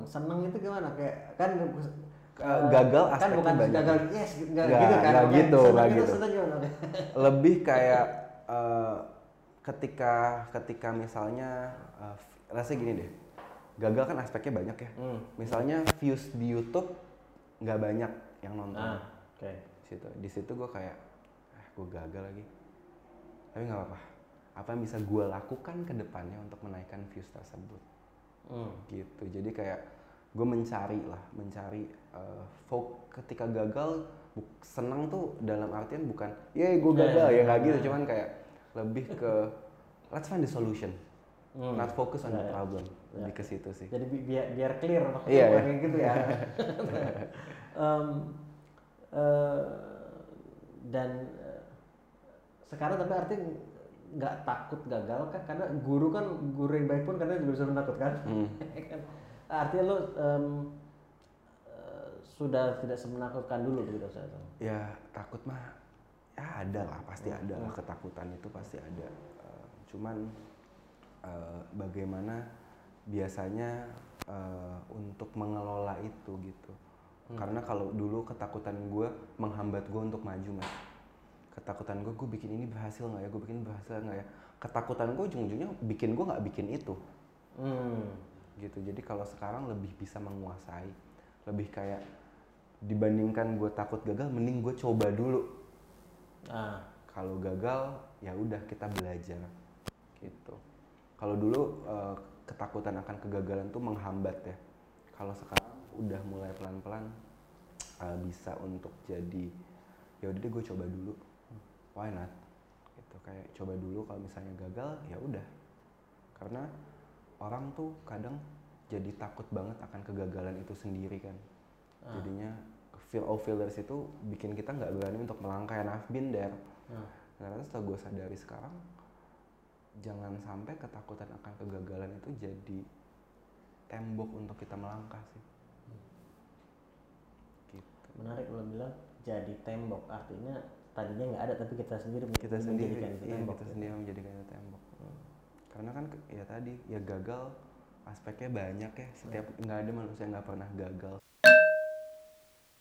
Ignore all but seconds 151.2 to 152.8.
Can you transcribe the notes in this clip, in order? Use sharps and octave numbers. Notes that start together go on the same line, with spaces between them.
D#5 G6 E7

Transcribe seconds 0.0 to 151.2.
Seneng itu gimana? Kayak kan Eh, gagal kan bukan banyak. gagal yes nggak Nggak, gitu kan. Bukan gitu, itu gitu. gimana? lebih kayak eh, ketika ketika misalnya uh, rasanya gini deh gagal kan aspeknya banyak ya Hmm. misalnya views di YouTube nggak banyak yang nonton Ah, di situ di situ gue kayak eh gue gagal lagi tapi nggak apa-apa apa yang bisa gue lakukan ke depannya untuk menaikkan views tersebut Hmm. gitu jadi kayak gue mencari lah mencari uh, fok ketika gagal senang tuh dalam artian bukan ya gue gagal ya nggak gitu cuman kayak lebih ke let's find the solution Hmm. not focus on the Ya, ya. problem lebih ke situ sih Jadi bi- biar biar clear maksudnya Iya, iya. kayak gitu ya. Em, eh, dan eh, sekarang tapi artinya nggak takut gagal kan karena guru kan guru yang baik pun karena juga bisa menakutkan. Hmm. Kan? Artinya lo eh, sudah tidak semenakutkan dulu begitu saya tahu. ya takut mah ya ada lah pasti ada lah ketakutan itu pasti ada Eh, cuman eh, bagaimana biasanya eh, untuk mengelola itu gitu karena kalau dulu ketakutan gue menghambat gue untuk maju mas ketakutan gue gue bikin ini berhasil nggak ya gue bikin berhasil nggak ya. Ketakutan gue ujung-ujungnya bikin gue nggak bikin itu. Hmm. gitu. Jadi kalau sekarang lebih bisa menguasai lebih kayak dibandingkan gue takut gagal mending gue coba dulu. Ah, kalau gagal ya udah kita belajar. Gitu. Kalau dulu eh, ketakutan akan kegagalan tuh menghambat ya. Kalau sekarang udah mulai pelan-pelan eh, bisa untuk jadi ya udah deh gue coba dulu why not? Gitu kayak coba dulu kalau misalnya gagal ya udah. Karena orang tuh kadang jadi takut banget akan kegagalan itu sendiri kan. Jadinya fear of failures itu bikin kita nggak berani untuk melangkah and I've been there. Ah. karena setelah gue sadari sekarang jangan sampai ketakutan akan kegagalan itu jadi tembok untuk kita melangkah sih. Gitu. Menarik lo bilang jadi tembok artinya tadinya nggak ada tapi kita sendiri kita sendiri itu iya, tembok. kita ya. sendiri menjadikan itu tembok. Karena kan ya tadi ya gagal aspeknya banyak ya. Setiap nggak ada manusia yang nggak pernah gagal.